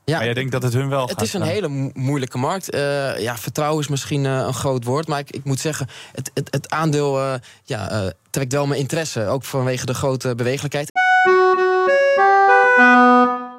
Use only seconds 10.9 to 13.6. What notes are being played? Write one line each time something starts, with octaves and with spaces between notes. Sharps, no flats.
F#5
F#4
F#4
C#5
G4
B4
B3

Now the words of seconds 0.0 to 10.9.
Ja, maar jij denkt dat het hun wel Het gaat is een gaan. hele mo- moeilijke markt. Eh, ja, vertrouwen is misschien een groot woord. Maar ik, ik moet zeggen, het, het, het aandeel eh, ja, eh, trekt wel mijn interesse. Ook vanwege de grote bewegelijkheid.